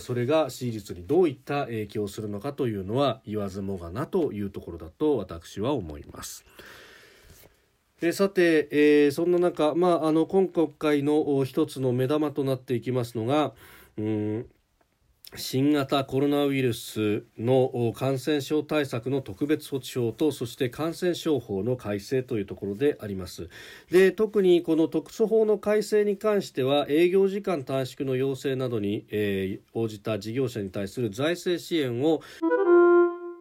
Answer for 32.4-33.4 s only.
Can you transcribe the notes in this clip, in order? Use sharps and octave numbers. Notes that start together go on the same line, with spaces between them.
E4
B4
G4
F4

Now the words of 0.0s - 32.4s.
それが支持率にどういった影響をするのかというのは言わずもがなというところだと私は思います。えさて、えー、そんな中、まあ、あの今国会の一つの目玉となっていきますのが、うん新型コロナウイルスの感染症対策の特別措置法とそして感染症法の改正というところであります。で特にこの特措法の改正に関しては営業時間短縮の要請などに、えー、応じた事業者に対する財政支援を、